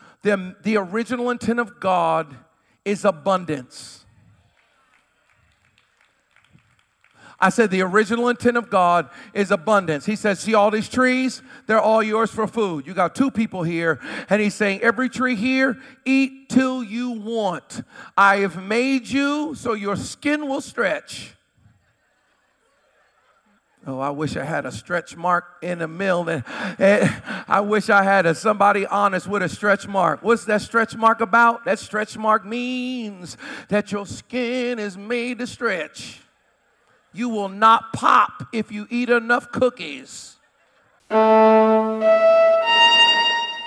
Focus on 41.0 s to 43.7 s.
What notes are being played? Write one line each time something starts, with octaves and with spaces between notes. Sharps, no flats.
A3
E5
A#5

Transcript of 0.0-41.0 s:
The, the original intent of God is abundance. I said the original intent of God is abundance. He says, See all these trees? They're all yours for food. You got two people here, and he's saying, Every tree here, eat till you want. I have made you so your skin will stretch. Oh, I wish I had a stretch mark in the mill. And, and I wish I had a, somebody honest with a stretch mark. What's that stretch mark about? That stretch mark means that your skin is made to stretch. You will not pop if you eat enough cookies.